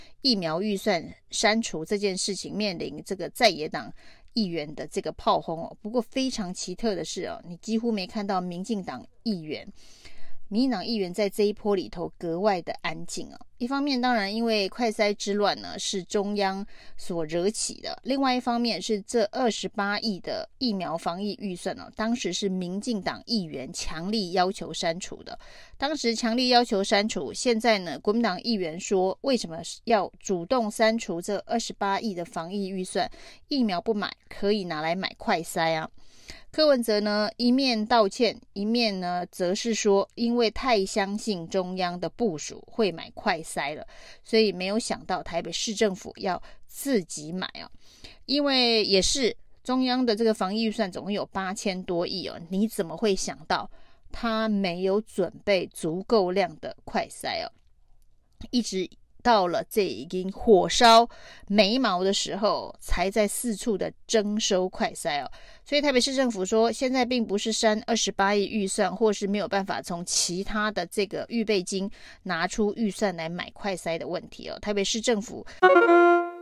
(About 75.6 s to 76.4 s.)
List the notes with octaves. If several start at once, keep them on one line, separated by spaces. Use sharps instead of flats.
F#4
C#5
F4
A#4
F4